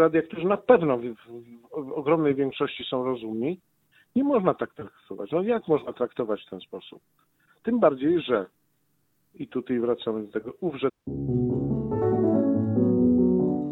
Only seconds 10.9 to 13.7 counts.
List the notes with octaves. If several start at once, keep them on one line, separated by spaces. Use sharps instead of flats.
C#2
B2
C#2
A3
A2 A4
F#4
A3 F#4
E4
A3 C#4
A2
F#3 B3
E2
F#3
D3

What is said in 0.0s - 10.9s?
radia, którzy na pewno w, w, w ogromnej większości są rozumni, nie można tak traktować. No jak można traktować w ten sposób? Tym bardziej, że i tutaj wracamy do tego, ówże